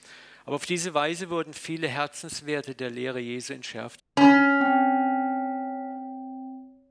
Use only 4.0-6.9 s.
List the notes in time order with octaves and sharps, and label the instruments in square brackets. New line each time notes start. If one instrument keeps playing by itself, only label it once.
[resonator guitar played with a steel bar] C#4
[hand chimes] C4 G5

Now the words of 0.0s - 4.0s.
Aber auf diese Weise wurden viele Herzenswerte der Lehre Jesu entschärft.